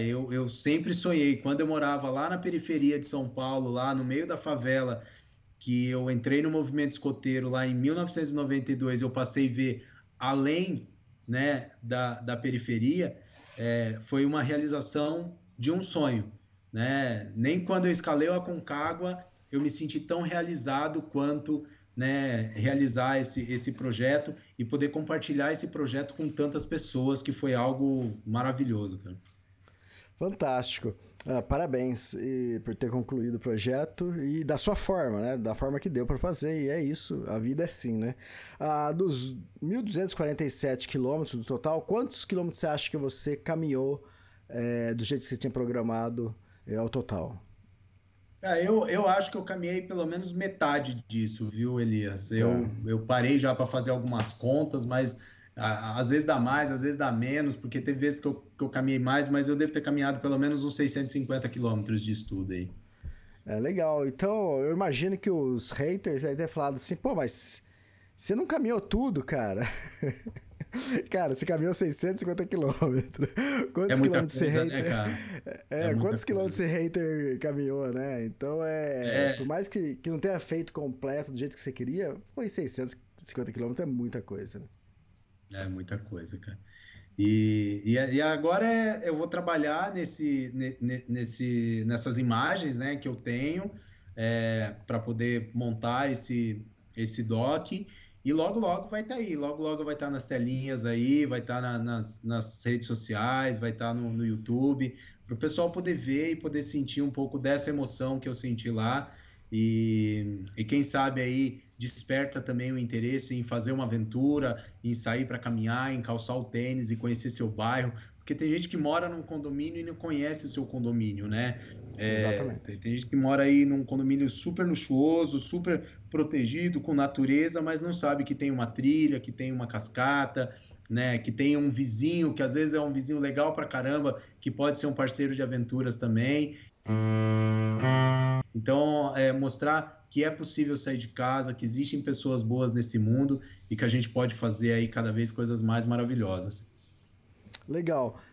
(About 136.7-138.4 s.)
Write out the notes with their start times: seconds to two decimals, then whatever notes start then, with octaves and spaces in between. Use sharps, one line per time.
136.86 A2
137.81 C3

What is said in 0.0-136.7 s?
Eu, eu sempre sonhei, quando eu morava lá na periferia de São Paulo, lá no meio da favela, que eu entrei no movimento escoteiro lá em 1992, eu passei a ver além né, da, da periferia, é, foi uma realização de um sonho. Né? Nem quando eu escalei a Concagua eu me senti tão realizado quanto né, realizar esse, esse projeto e poder compartilhar esse projeto com tantas pessoas, que foi algo maravilhoso, cara. Fantástico. Ah, parabéns por ter concluído o projeto e da sua forma, né? Da forma que deu para fazer. E é isso, a vida é assim, né? Ah, dos 1.247 quilômetros do total, quantos quilômetros você acha que você caminhou é, do jeito que você tinha programado é, ao total? É, eu, eu acho que eu caminhei pelo menos metade disso, viu, Elias? Eu, tá. eu parei já para fazer algumas contas, mas às vezes dá mais, às vezes dá menos, porque teve vezes que eu, que eu caminhei mais, mas eu devo ter caminhado pelo menos uns 650 quilômetros de estudo aí. É legal. Então, eu imagino que os haters aí tenham falado assim, pô, mas você não caminhou tudo, cara. cara, você caminhou 650 quilômetros. Quantos é quilômetros coisa, você né, hater... cara? É, é quantos quilômetros você hater caminhou, né? Então, é, é... por mais que, que não tenha feito completo do jeito que você queria, foi 650 quilômetros, é muita coisa, né? É muita coisa, cara. E, e, e agora é, eu vou trabalhar nesse, nesse, nessas imagens né, que eu tenho é, para poder montar esse, esse doc. E logo, logo vai estar tá aí. Logo, logo vai estar tá nas telinhas aí, vai estar tá na, nas, nas redes sociais, vai estar tá no, no YouTube, para o pessoal poder ver e poder sentir um pouco dessa emoção que eu senti lá. E, e quem sabe aí desperta também o interesse em fazer uma aventura, em sair para caminhar, em calçar o tênis e conhecer seu bairro, porque tem gente que mora num condomínio e não conhece o seu condomínio, né? É, Exatamente. Tem, tem, gente que mora aí num condomínio super luxuoso, super protegido, com natureza, mas não sabe que tem uma trilha, que tem uma cascata, né? Que tem um vizinho, que às vezes é um vizinho legal pra caramba, que pode ser um parceiro de aventuras também.